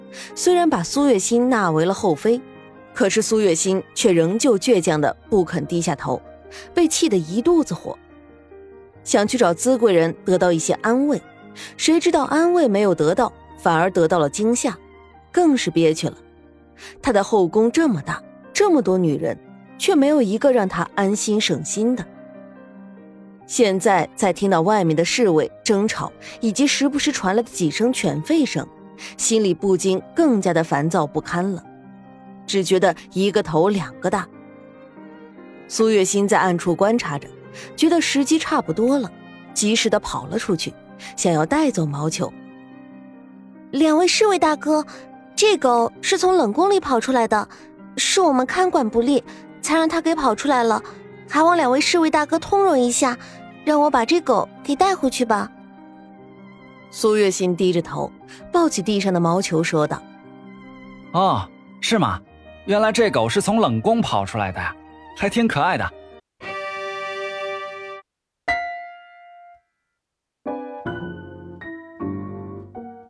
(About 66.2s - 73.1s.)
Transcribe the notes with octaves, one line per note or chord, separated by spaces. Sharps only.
G4 D5
F5 B6
C4 D4 B4 D5 F5 G#5
A#1 E2 F4 B5 F#6
F#1 F3
E4 A#6
G1 A2 G3 D4 F4 C#6
A#3 F#5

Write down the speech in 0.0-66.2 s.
虽然把苏月心纳为了后妃，可是苏月心却仍旧倔强的不肯低下头，被气得一肚子火，想去找资贵人得到一些安慰，谁知道安慰没有得到，反而得到了惊吓，更是憋屈了。他的后宫这么大，这么多女人，却没有一个让他安心省心的。现在再听到外面的侍卫争吵，以及时不时传来的几声犬吠声，心里不禁更加的烦躁不堪了，只觉得一个头两个大。苏月心在暗处观察着，觉得时机差不多了，及时的跑了出去，想要带走毛球。两位侍卫大哥，这狗是从冷宫里跑出来的，是我们看管不力，才让它给跑出来了。还望两位侍卫大哥通融一下，让我把这狗给带回去吧。苏月心低着头，抱起地上的毛球，说道：“哦，是吗？原来这狗是从冷宫跑出来的呀，还挺可爱的。